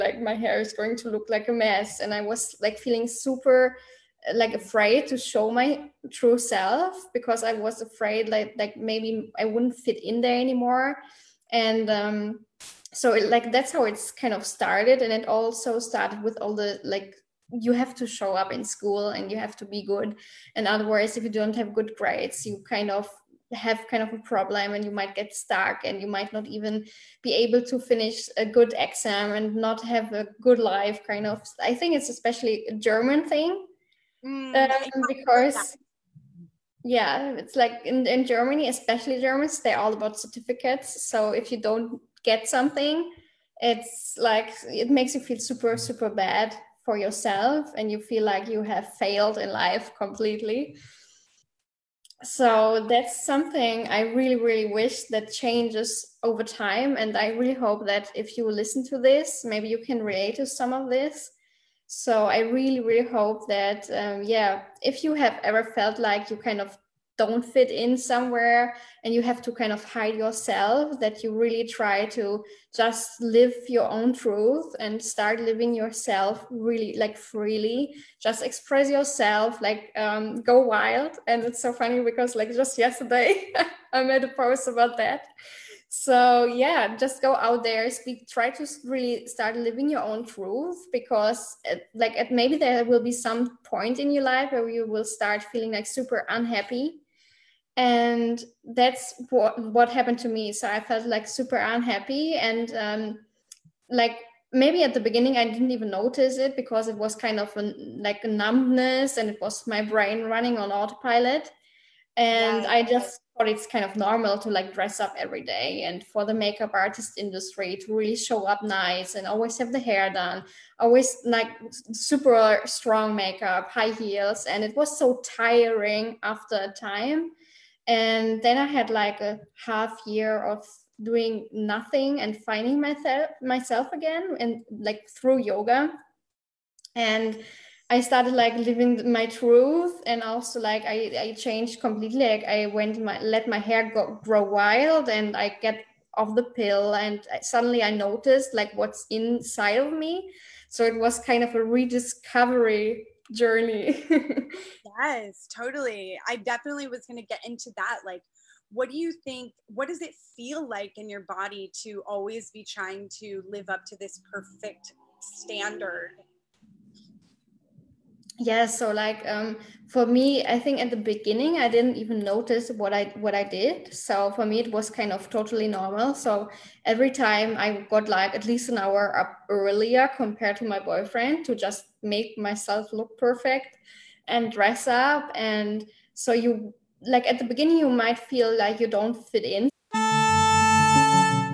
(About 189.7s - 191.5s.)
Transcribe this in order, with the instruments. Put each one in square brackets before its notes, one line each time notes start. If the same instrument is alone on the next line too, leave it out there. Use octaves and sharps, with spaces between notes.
[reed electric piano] A3 [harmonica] A4 A5
[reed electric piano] D3
F#2
F#2
A3
D3
C#4
F#3
B2